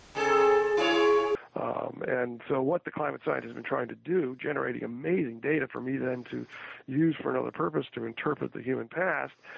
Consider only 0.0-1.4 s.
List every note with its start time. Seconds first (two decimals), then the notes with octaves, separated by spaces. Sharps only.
0.15 C3 G#4 A4
0.77 E4 G#4 C#5